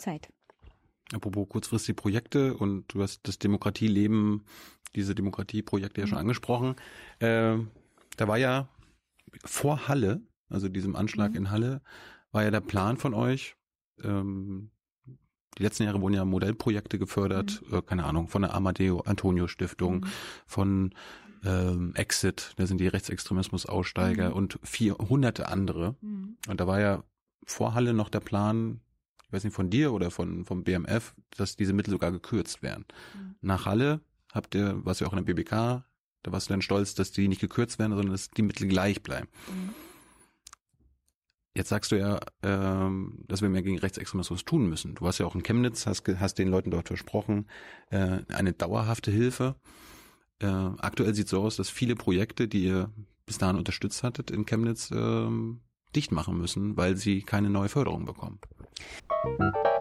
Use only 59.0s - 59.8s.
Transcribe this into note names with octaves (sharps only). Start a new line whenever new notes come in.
D#5 E5 C#6
C2 A#4
D2 G2 E4 F#5 E6 F6
A4 D5 G5 A5
A#4 C#5 D5 E5 G5 G#5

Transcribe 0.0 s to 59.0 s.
Zeit. Apropos kurzfristige Projekte und du hast das Demokratieleben, diese Demokratieprojekte ja schon mhm. angesprochen. Äh, da war ja vor Halle, also diesem Anschlag mhm. in Halle, war ja der Plan von euch, ähm, die letzten Jahre wurden ja Modellprojekte gefördert, mhm. äh, keine Ahnung, von der Amadeo Antonio Stiftung, mhm. von ähm, Exit, da sind die Rechtsextremismus-Aussteiger mhm. und vier hunderte andere. Mhm. Und da war ja vor Halle noch der Plan, ich weiß nicht, von dir oder von vom BMF, dass diese Mittel sogar gekürzt werden. Mhm. Nach Halle habt ihr, was ja auch in der BBK, da warst du dann stolz, dass die nicht gekürzt werden, sondern dass die Mittel gleich bleiben. Jetzt sagst du ja, ähm, dass wir mehr gegen Rechtsextremismus tun müssen. Du warst ja auch in Chemnitz, hast, hast den Leuten dort versprochen, äh, eine dauerhafte Hilfe. Äh, aktuell sieht es so aus, dass viele Projekte, die ihr bis dahin unterstützt hattet in Chemnitz, ähm, dicht machen müssen, weil sie keine neue Förderung bekommen.